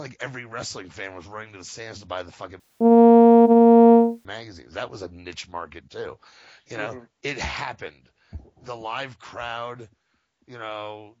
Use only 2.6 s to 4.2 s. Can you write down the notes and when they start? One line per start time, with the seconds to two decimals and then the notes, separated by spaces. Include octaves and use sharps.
2.82 A#3
3.48 A#3